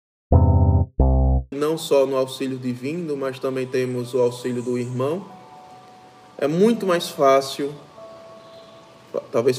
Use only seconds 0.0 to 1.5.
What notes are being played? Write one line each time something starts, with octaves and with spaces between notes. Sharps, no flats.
E2 G2 C3
C2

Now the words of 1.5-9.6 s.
não só no auxílio divino, mas também temos o auxílio do irmão, é muito mais fácil, talvez